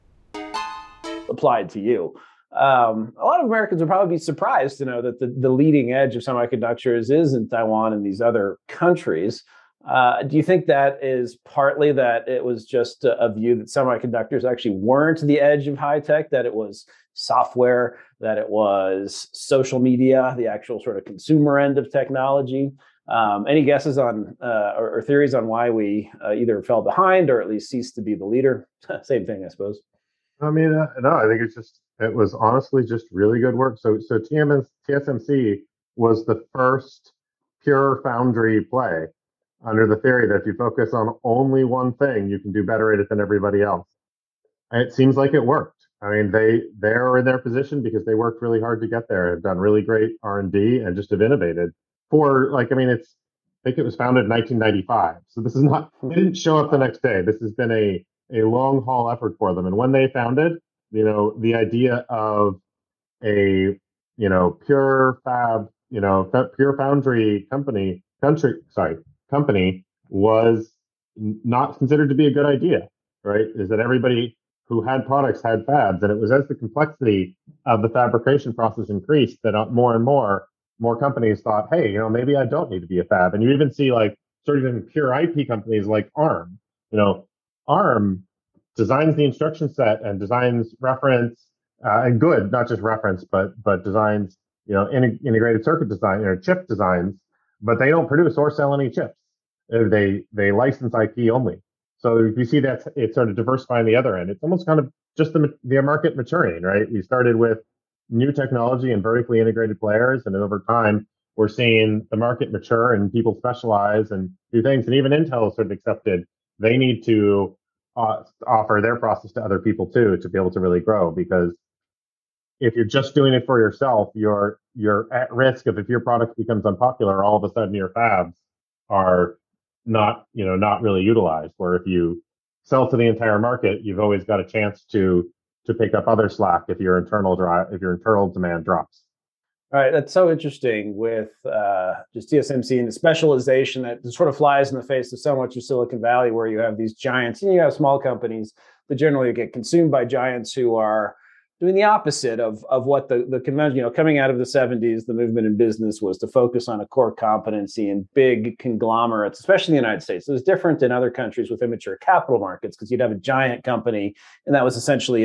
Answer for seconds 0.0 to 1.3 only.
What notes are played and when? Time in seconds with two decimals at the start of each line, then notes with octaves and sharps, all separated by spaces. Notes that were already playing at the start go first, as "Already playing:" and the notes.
0.34 D#4 G#4 F#5
0.54 G#5 A5 C6 D#6 F#6
1.04 E4 A4 D#5